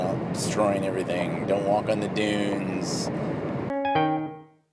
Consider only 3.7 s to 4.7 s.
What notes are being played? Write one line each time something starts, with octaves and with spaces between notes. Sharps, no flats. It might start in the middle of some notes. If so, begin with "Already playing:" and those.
Already playing: C#4
G#5
D#3 G5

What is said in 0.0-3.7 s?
know, destroying everything. Don't walk on the dunes.